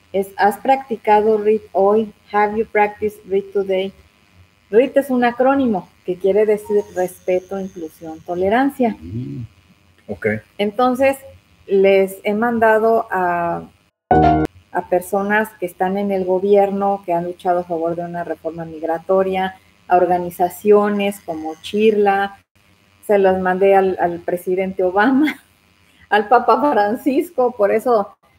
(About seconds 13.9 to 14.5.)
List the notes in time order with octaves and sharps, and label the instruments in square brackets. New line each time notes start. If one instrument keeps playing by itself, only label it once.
[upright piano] D#2 D#3 F#5
F5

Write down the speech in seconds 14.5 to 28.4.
a personas que están en el gobierno, que han luchado a favor de una reforma migratoria, a organizaciones como Chirla, se las mandé al, al presidente Obama, al Papa Francisco, por eso